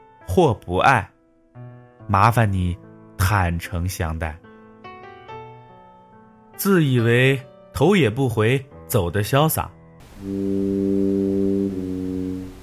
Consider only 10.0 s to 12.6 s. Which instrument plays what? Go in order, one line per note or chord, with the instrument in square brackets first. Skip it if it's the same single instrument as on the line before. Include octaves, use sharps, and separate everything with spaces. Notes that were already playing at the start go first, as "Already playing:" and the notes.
[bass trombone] G2
F#2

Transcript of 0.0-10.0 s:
或不爱，麻烦你坦诚相待。自以为头也不回走的潇洒，